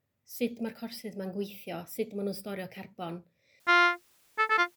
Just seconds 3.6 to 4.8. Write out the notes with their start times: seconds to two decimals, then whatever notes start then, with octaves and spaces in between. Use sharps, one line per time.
3.68 F4
4.39 A4
4.50 A4
4.58 F4